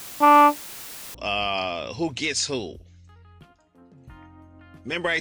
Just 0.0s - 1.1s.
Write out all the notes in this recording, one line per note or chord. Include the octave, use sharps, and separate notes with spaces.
D4